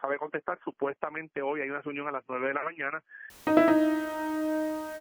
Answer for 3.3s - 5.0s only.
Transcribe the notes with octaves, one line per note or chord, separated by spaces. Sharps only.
D#4
E4
D#4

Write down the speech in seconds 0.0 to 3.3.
sabe contestar supuestamente hoy hay una reunión a las 9 de la mañana